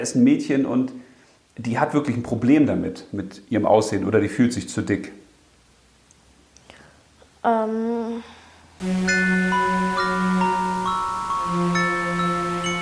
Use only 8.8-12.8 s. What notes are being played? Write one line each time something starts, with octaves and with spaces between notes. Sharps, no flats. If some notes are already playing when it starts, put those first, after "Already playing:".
Already playing: F#3
F#6 A6 C7 D#7
B5
D6 F6 A#6
A#5
C#6 E6
F3 C#6
E6 A6 C#7
E6
C#7 F#7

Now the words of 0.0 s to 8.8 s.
ist ein Mädchen und die hat wirklich ein Problem damit, mit ihrem Aussehen oder die fühlt sich zu dick. Ähm,